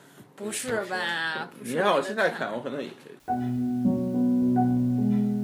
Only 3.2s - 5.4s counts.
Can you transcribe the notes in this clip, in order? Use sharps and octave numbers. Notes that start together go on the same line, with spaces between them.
B2 F#5
B2
F#3
B3
B2
F#5
B2
G#3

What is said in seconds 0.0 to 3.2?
不是吧？你让我现在看，我可能也